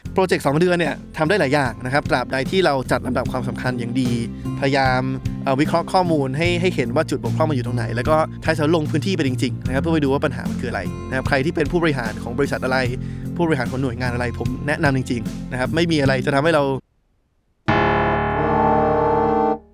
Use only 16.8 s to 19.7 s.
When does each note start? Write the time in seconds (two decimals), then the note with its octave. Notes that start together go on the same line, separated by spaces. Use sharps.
17.68 D1 F3 E4
18.32 D#3 A3 D4